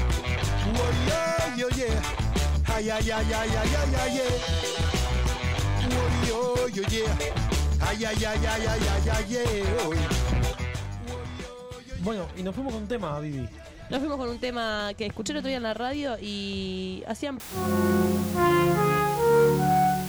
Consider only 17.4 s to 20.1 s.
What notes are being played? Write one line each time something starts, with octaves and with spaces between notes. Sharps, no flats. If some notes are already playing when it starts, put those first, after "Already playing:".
F#2 F3 G#3 F#4
D2 D3 F3 F4
G#4
D2 D3 F#3 A#4
F#5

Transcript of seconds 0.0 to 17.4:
Oh, yo, yo, yeah. Ay, ay, ay, ay, ay, ay, ay, yeah. Oh, yo, yo, yeah. Ay, ay, ay, ay, ay, ay, ay, yeah. Bueno, y nos fuimos con un tema, Vivi. Nos fuimos con un tema que escuché el otro día en la radio y hacían